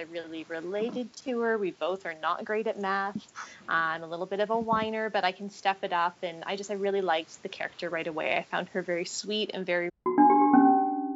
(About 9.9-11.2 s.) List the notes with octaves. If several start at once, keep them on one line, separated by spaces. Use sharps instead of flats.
F#4
D4
G4
G4
C#4